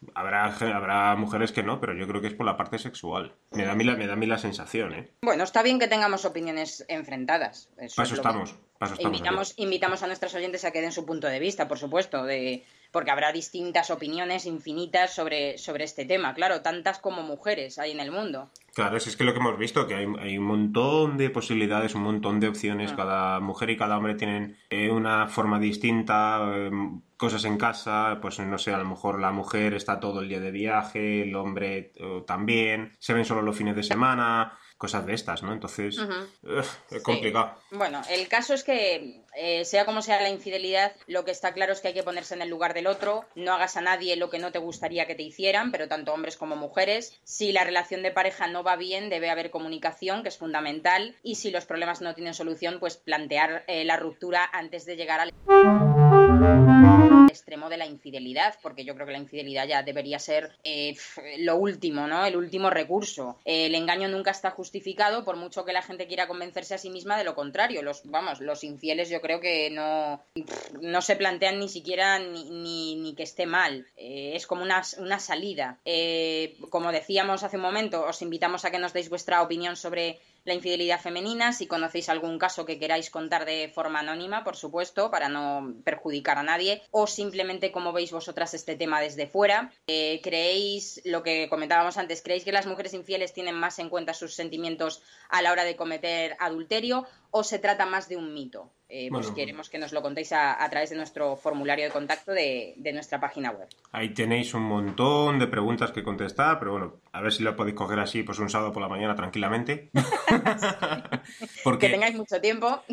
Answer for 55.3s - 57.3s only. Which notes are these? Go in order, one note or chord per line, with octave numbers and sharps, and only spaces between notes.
G4
G#3
D3
D3
G4
E2
F2
C3
C4
G2
D#4
C#4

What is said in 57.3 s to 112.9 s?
extremo de la infidelidad, porque yo creo que la infidelidad ya debería ser eh, lo último, ¿no? El último recurso. el engaño nunca está justificado, por mucho que la gente quiera convencerse a sí misma de lo contrario. Los, vamos, los infieles yo creo que no, no se plantean ni siquiera ni, ni, que esté mal. Eh, es como una, una salida. Eh, como decíamos hace un momento, os invitamos a que nos deis vuestra opinión sobre la infidelidad femenina, si conocéis algún caso que queráis contar de forma anónima, por supuesto, para no perjudicar a nadie, o simplemente cómo veis vosotras este tema desde fuera. Eh, ¿Creéis, lo que comentábamos antes, creéis que las mujeres infieles tienen más en cuenta sus sentimientos a la hora de cometer adulterio o se trata más de un mito? Eh, pues queremos que nos lo contéis a, través de nuestro formulario de contacto de, nuestra página web. Ahí tenéis un montón de preguntas que contestar, pero bueno, a ver si lo podéis coger así, pues un sábado por la mañana tranquilamente. Porque que tengáis mucho tiempo.